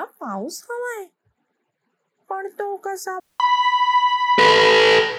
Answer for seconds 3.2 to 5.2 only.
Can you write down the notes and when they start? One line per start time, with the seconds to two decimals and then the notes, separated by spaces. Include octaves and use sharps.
3.40 B5
4.39 A4 B4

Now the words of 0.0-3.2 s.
पाऊस हवाय. पण तो कसा